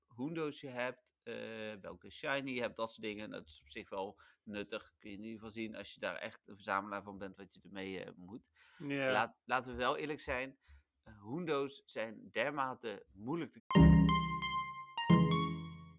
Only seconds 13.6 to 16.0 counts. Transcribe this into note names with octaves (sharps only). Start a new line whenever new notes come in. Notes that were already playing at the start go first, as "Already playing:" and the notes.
C6
C#2 C#3 E3 G3 A#5
C6
C6
A#5
F2 C#3 E3 G#3 C6
C#6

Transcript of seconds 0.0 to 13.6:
Hoendo's je hebt, eh, welke Shiny je hebt, dat soort dingen. Dat is op zich wel nuttig. Kun je in ieder geval zien als je daar echt een verzamelaar van bent, wat je ermee eh, moet. Laat, laten we wel eerlijk zijn. eh, Hoendo's zijn dermate moeilijk te